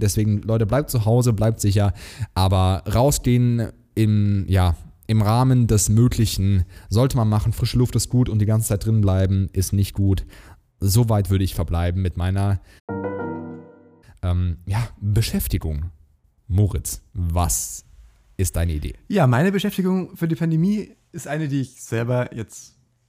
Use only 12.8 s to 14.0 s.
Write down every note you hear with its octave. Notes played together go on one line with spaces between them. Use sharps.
G2 A#4
B4
E3 B3 D4 A#4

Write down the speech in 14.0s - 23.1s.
ähm, ja, Beschäftigung. Moritz, was ist deine Idee? Ja, meine Beschäftigung für die Pandemie ist eine, die ich selber jetzt